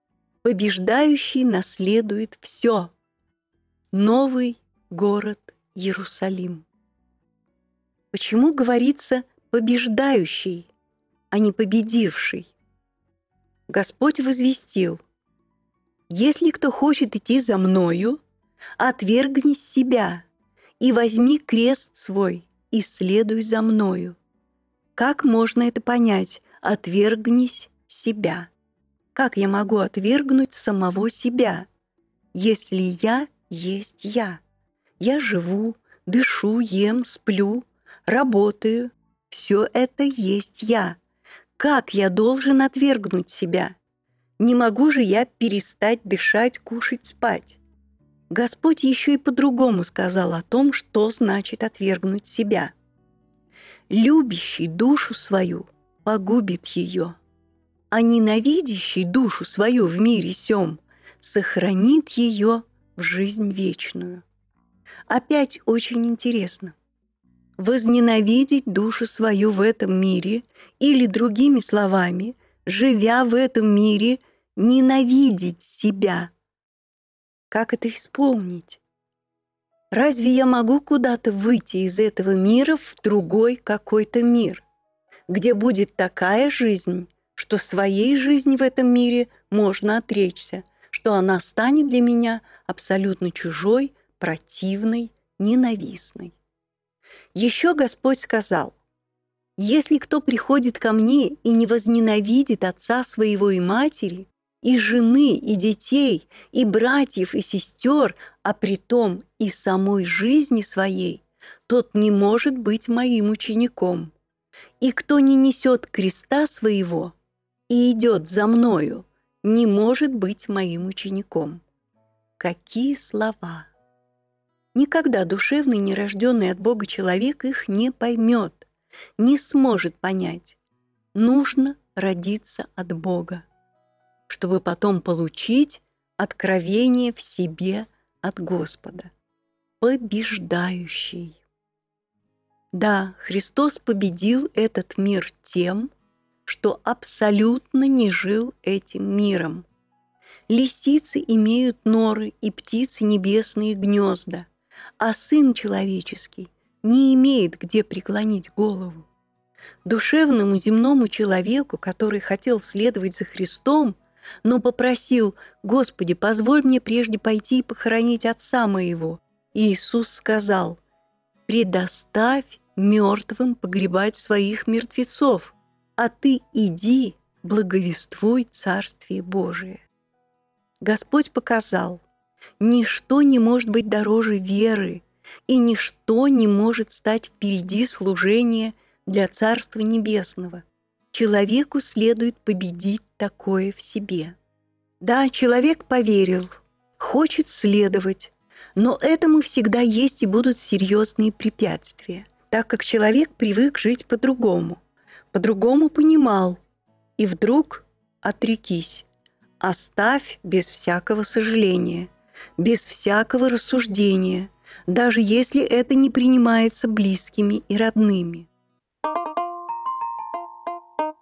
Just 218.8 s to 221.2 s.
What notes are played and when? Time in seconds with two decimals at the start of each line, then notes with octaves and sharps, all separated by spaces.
219.04 D#4 D6
219.15 F4
219.26 D#4
219.37 F4 C6
219.69 A#5
219.86 C6
220.01 A#5
220.19 A5
220.34 F4
220.67 F4
220.99 D#4